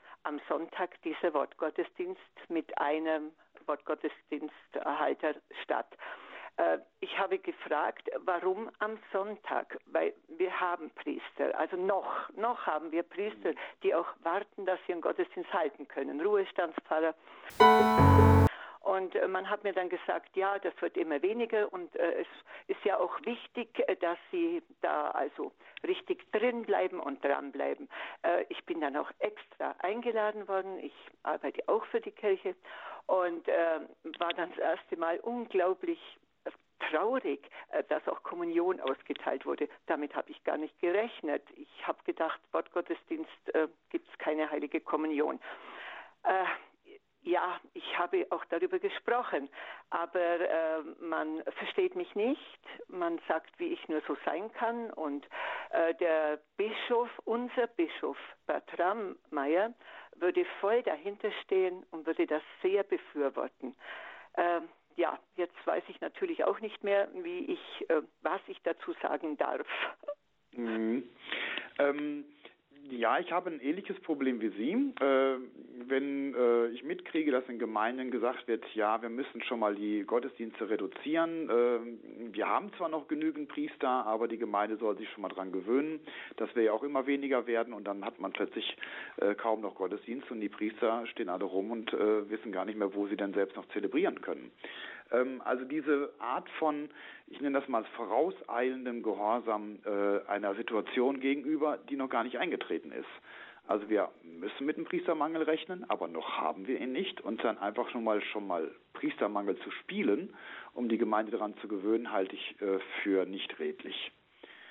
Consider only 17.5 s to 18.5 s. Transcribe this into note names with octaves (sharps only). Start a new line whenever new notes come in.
A3 F#5 B5
A3
F#1
A3